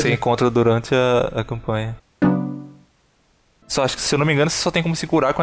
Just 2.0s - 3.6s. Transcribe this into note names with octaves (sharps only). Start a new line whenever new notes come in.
C#3 F#3 B3 D4